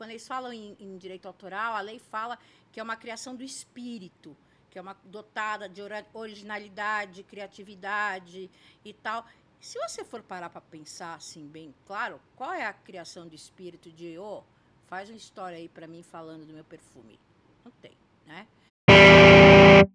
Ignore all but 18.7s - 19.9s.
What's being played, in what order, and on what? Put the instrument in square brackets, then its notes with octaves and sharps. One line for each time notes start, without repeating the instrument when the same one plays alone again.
[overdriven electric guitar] E2 G3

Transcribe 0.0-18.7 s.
Quando eles falam em, em direito autoral, a lei fala que é uma criação do espírito, que é uma dotada de originalidade, criatividade e tal. Se você for parar para pensar assim, bem claro, qual é a criação do espírito de, oh, faz uma história aí para mim falando do meu perfume? Não tem, né?